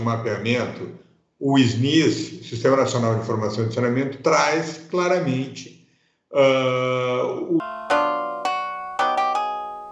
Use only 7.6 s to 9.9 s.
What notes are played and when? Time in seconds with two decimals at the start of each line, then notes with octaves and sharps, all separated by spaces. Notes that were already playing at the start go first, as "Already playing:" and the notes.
Already playing: A3 F4
7.90 F#3 B3 D4 F4
8.45 F#4
8.99 F#3 B3 D#4 G4
9.17 G4
9.35 G#4